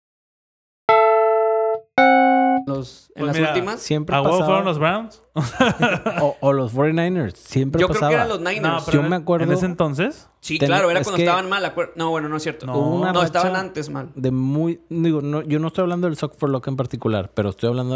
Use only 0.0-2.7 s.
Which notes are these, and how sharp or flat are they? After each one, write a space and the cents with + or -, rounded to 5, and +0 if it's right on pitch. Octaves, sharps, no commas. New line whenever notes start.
A4 +0 E5 +30
C4 +25 F#5 -5